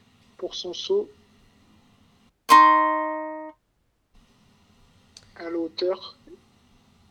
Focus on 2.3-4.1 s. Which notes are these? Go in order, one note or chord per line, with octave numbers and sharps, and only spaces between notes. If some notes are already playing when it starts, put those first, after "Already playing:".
D#4 C6 C#6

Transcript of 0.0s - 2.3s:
pour son saut